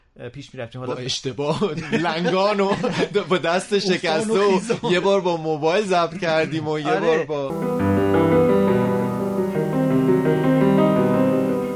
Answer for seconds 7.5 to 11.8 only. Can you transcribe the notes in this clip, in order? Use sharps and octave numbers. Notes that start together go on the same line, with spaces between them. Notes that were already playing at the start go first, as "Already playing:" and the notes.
Already playing: E3 G3
B3
G2
G3
E3
B3
G3
B2
B2
B3
G3
F#3
D#3
C4
C3
F#3
D#3
C4
G3
D#4
B2
C4
G3
B3